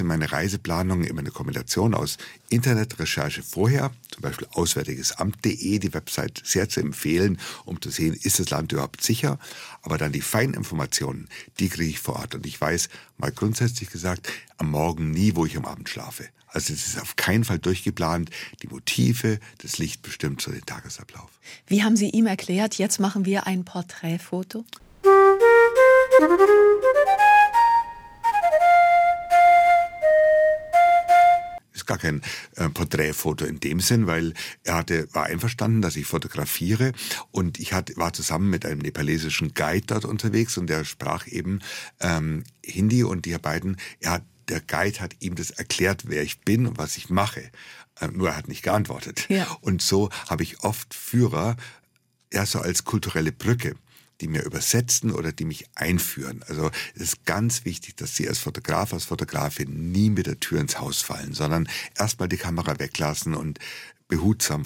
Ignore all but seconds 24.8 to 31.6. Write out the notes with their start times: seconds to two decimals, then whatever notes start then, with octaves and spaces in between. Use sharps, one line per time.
25.04 G4
25.40 A#4
25.76 C5
26.12 C5
26.20 D#4
26.29 F4
26.38 G4
26.47 G#4
26.83 C5
26.94 D5
27.06 G5
27.18 G#5
27.54 A#5
28.24 A#5
28.33 G#5
28.42 F5
28.51 D#5
28.60 F5
29.31 F5
30.02 D#5
30.73 F5
31.09 F5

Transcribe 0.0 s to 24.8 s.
meine Reiseplanungen immer eine Kombination aus Internetrecherche vorher, zum Beispiel auswärtigesamt.de, die Website sehr zu empfehlen, um zu sehen, ist das Land überhaupt sicher, aber dann die Feininformationen, die kriege ich vor Ort und ich weiß mal grundsätzlich gesagt am Morgen nie, wo ich am Abend schlafe. Also es ist auf keinen Fall durchgeplant. Die Motive, das Licht bestimmt so den Tagesablauf. Wie haben Sie ihm erklärt, jetzt machen wir ein Porträtfoto?